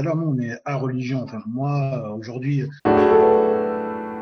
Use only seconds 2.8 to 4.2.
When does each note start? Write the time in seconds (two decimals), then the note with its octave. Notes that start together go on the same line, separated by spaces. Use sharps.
2.85 A2 F#3 A3 D4 F#4 G#4
2.97 G#4
3.11 A4
3.22 B4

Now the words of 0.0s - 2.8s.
l'heure, nous on est à religion. Enfin, moi euh, aujourd'hui,